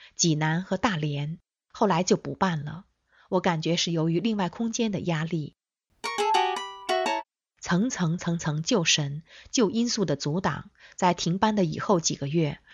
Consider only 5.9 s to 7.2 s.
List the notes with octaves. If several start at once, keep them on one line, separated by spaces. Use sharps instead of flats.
A#4 C#6
G#4 A4
F#4 G4 G#5 D#6
B5
F#4 E5 C#6
E4 C#5 A5 A#5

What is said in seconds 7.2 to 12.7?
层层层层旧神旧因素的阻挡，在停班的以后几个月，